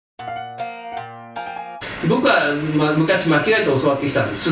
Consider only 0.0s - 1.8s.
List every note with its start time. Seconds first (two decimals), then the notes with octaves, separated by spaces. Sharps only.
0.19 A#2 F#5
0.28 F5
0.36 F#5
0.58 F3 A#3
0.92 F#5
0.97 A#2 G5
1.36 F3 A#3 G#5
1.46 G5
1.56 G#5